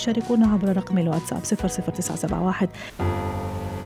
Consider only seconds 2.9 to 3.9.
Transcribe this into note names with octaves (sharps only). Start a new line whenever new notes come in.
G1 F2 F3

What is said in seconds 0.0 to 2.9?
شاركونا عبر رقم الواتساب 00971